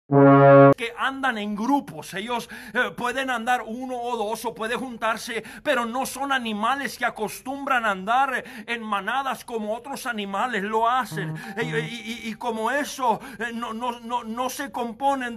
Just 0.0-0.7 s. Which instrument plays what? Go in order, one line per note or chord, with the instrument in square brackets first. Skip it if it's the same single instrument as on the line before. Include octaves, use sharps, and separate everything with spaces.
[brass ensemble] C#3